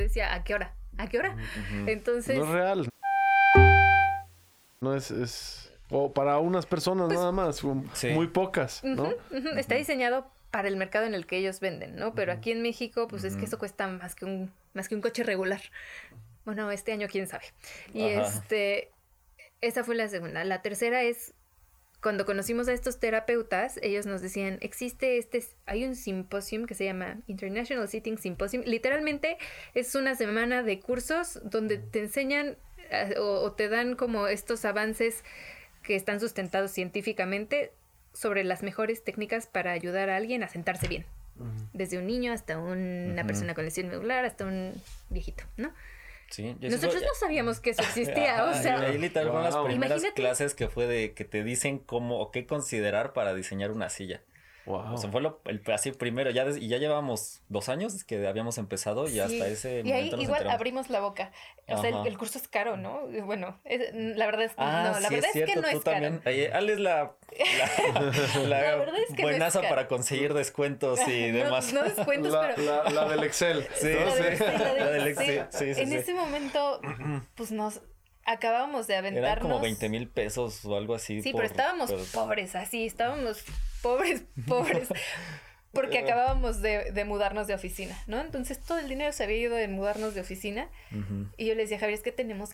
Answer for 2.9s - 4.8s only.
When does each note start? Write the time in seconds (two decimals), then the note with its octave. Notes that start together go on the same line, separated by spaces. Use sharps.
3.05 G5
3.53 F2 G4 A5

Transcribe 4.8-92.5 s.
no es... es... O para unas personas pues, nada más, muy pocas, ¿no? Está diseñado para el mercado en el que ellos venden, ¿no? Pero aquí en México, pues es que eso cuesta más que un, más que un coche regular. Bueno, este año quién sabe. Y este, esa fue la segunda. La tercera es cuando conocimos a estos terapeutas, ellos nos decían, existe este, hay un simposium que se llama International Sitting Symposium. Literalmente es una semana de cursos donde te enseñan eh, o, te dan como estos avances que están sustentados científicamente sobre las mejores técnicas para ayudar a alguien a sentarse bien. Desde un niño hasta una persona con lesión medular, hasta un viejito, ¿no? Sí, Nosotros no sabíamos que eso existía, o sea... Ahí literal las primeras clases que fue de que te dicen cómo o qué considerar para diseñar una silla. Wow. fue el, así primero, ya y ya llevamos dos años que habíamos empezado y hasta ese y ahí igual abrimos la boca. O sea, el, curso es caro, ¿no? Bueno, la verdad es, ah, no, la verdad es, que no es también. caro. Ale es la, la, verdad es que buenaza para conseguir descuentos y demás. No, descuentos, pero... La, del Excel. Sí, sí. La del Excel. Sí, sí, en ese momento, pues nos acabábamos de aventarnos. Eran como 20 mil pesos o algo así. Sí, pero estábamos pobres, así, estábamos pobres, pobres. Porque acabábamos de, mudarnos de oficina, ¿no? Entonces todo el dinero se había ido de mudarnos de oficina. Y yo les decía, Javier, es que tenemos